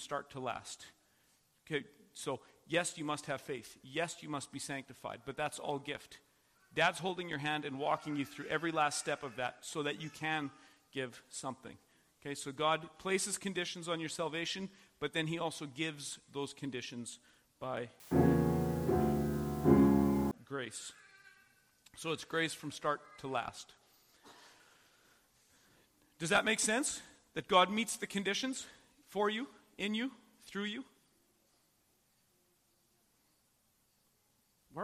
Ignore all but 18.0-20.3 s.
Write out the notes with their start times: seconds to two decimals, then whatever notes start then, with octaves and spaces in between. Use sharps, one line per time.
18.11 E2 C#3 F3 A#3 C#4
18.87 D2 C3 F3
19.64 D#2 C#3 F3 G#3 C#4